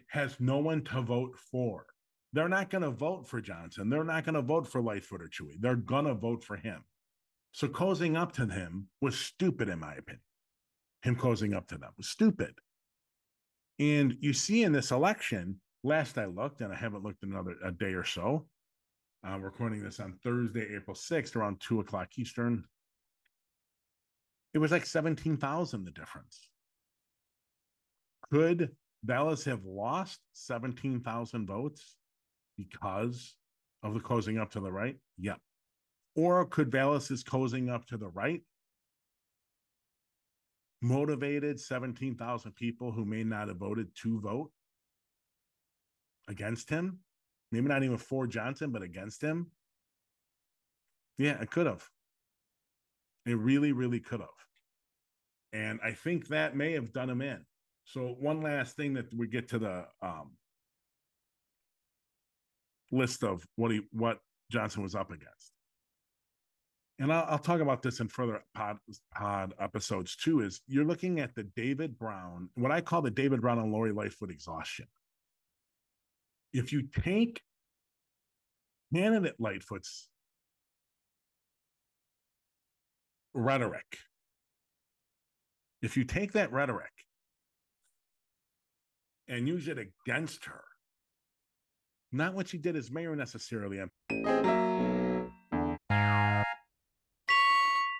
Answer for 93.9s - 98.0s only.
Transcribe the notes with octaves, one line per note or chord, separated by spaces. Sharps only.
A1 D#7
C4 G#4 D#5
F#3 A#3 E5
B1
E2 D3
G#2 F5 G#5 A#5
C#6 B6 F7